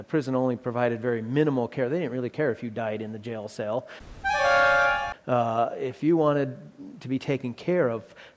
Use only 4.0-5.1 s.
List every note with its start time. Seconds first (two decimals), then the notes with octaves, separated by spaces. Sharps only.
4.25 G5
4.29 G#5
4.34 D5
4.39 C#5
4.44 F5